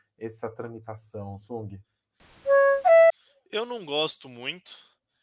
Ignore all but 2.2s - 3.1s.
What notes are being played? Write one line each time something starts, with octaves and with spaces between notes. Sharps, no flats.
C#5
F#5
E5